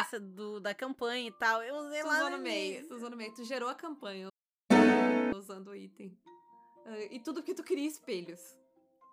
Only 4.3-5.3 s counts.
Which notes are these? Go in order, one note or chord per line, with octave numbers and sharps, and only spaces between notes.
A3 B3 C#4 D#4 A4